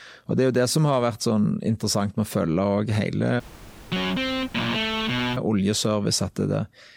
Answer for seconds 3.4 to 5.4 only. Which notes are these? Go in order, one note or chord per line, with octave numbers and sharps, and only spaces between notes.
F#3 C#4
C4
B1 A#2
A3
B2